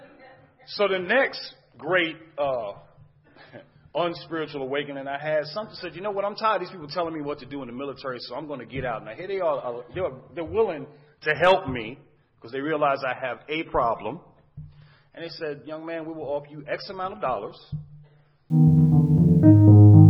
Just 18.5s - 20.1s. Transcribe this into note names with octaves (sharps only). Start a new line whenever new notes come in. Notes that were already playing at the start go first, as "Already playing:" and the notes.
Already playing: D#3 B3
F2
D3
F2
G#2 D#4
G#2
D#3